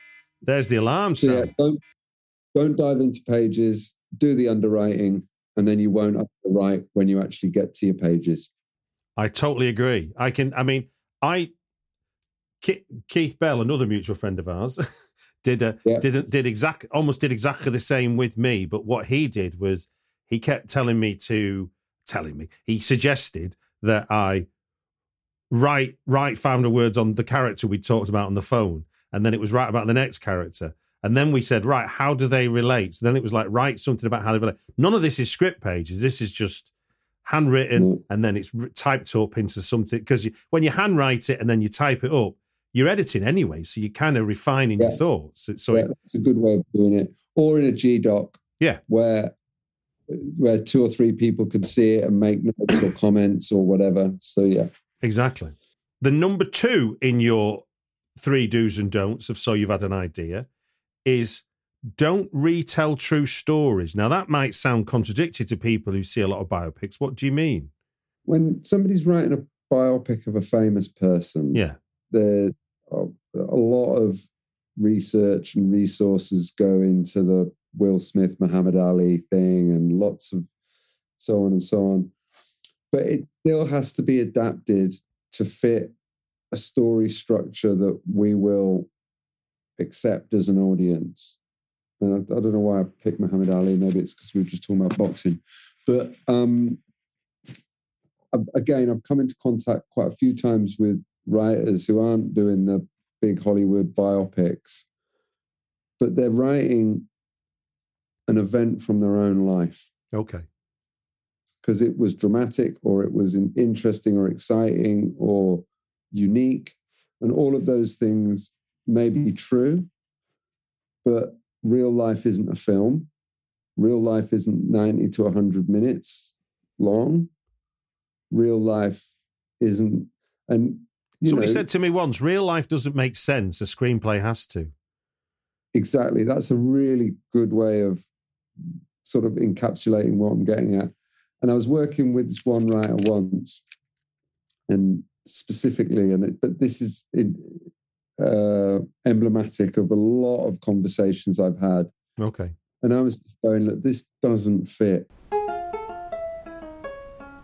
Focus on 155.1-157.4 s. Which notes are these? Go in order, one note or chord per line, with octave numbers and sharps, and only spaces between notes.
G#4
F4
A4
F4
E5
E4
D#4
C#5
C#4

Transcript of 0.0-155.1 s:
There's the alarm so yeah, don't, don't dive into pages, do the underwriting, and then you won't underwrite when you actually get to your pages. I totally agree. I can, I mean, I Keith Bell, another mutual friend of ours, did a, yeah. did did exact almost did exactly the same with me. But what he did was he kept telling me to telling me he suggested that I write write founder words on the character we talked about on the phone, and then it was right about the next character. And then we said, right, how do they relate? So then it was like, write something about how they relate. None of this is script pages. This is just handwritten mm. and then it's typed up into something. Because when you handwrite it and then you type it up, you're editing anyway, so you're kind of refining yeah. your thoughts. So yeah, it's a good way of doing it. Or in a G doc, yeah, where where two or three people could see it and make notes or comments or whatever. So yeah, exactly. The number two in your three do's and don'ts of so you've had an idea is don't retell true stories. Now that might sound contradictory to people who see a lot of biopics. What do you mean? When somebody's writing a biopic of a famous person, yeah, there a lot of research and resources go into the Will Smith, Muhammad Ali thing, and lots of so on and so on. But it still has to be adapted to fit a story structure that we will accept as an audience. And I, I don't know why I picked Muhammad Ali. Maybe it's because we were just talking about boxing. But um, again, I've come into contact quite a few times with writers who aren't doing the big Hollywood biopics, but they're writing an event from their own life. Okay. Because it was dramatic or it was interesting or exciting or unique. And all of those things may be true, but real life isn't a film. Real life isn't 90 to 100 minutes long. Real life isn't. And somebody know, said to me once, real life doesn't make sense. A screenplay has to. Exactly. That's a really good way of sort of encapsulating what I'm getting at. And I was working with this one writer once, and specifically, and it, but this is uh, emblematic of a lot of conversations I've had. Okay. And I was going, look, this doesn't fit.